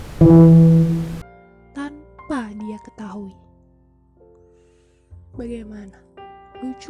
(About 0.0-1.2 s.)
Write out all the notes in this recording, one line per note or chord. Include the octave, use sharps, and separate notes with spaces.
E3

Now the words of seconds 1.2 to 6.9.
tanpa dia ketahui Bagaimana? Lucu